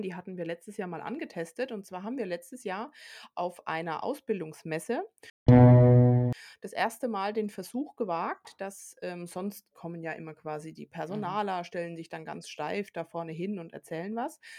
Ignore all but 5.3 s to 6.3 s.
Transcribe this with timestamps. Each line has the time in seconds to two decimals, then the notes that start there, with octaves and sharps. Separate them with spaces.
5.48 B2